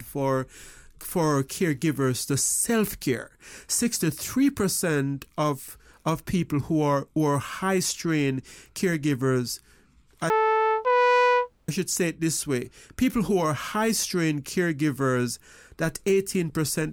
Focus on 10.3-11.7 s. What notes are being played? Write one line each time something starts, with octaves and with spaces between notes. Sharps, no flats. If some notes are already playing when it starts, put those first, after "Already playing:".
Already playing: A4
B4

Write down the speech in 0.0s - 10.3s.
for for caregivers to self care. 63% of of people who are who are high strain caregivers I